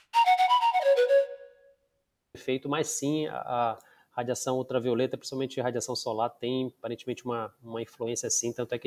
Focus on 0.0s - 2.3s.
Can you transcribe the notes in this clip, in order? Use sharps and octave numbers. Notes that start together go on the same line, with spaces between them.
A#5
F#5
F#5
B5
A#5
F#5
D#5
C#5
B4
C#5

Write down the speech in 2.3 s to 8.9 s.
efeito, mas sim a, a radiação ultravioleta, principalmente a radiação solar, tem aparentemente uma, uma influência assim, tanto é que